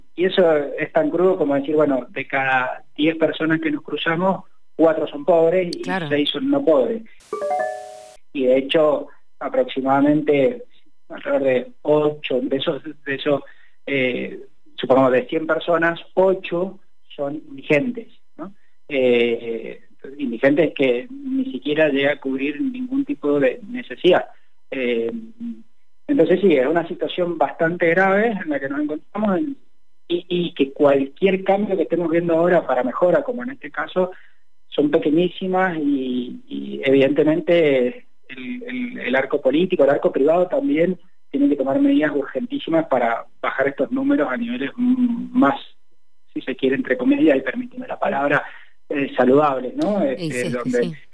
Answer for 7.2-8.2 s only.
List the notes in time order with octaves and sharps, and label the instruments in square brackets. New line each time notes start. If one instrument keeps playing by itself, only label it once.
[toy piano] G#4
D5
F#5
D#5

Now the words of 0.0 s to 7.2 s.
y eso es tan crudo como decir, bueno, de cada 10 personas que nos cruzamos, 4 son pobres y 6 son no pobres.